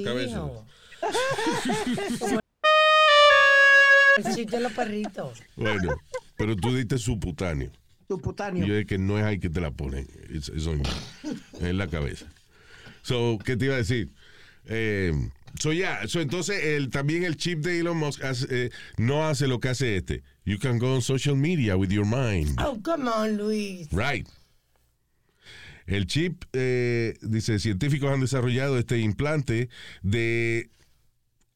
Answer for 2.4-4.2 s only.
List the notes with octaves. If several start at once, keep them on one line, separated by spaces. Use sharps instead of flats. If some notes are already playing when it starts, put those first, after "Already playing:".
D#5
D5
C#5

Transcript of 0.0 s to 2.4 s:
No, cabeza. hijo. Como